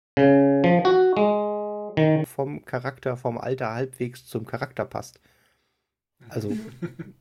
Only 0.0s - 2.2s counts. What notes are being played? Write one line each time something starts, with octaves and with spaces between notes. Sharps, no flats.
C#3
F3
F#4
G#3
D#3